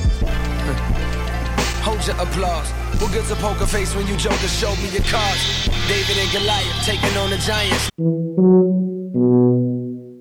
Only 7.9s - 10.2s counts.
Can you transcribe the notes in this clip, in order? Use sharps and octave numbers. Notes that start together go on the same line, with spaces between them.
E3
F#3
B2